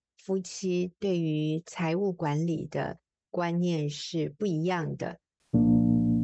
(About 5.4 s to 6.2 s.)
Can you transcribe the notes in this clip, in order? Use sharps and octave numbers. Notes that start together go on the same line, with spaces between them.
C2 A#2 F3 A#3 D4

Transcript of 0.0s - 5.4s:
夫妻对于财务管理的观念是不一样的，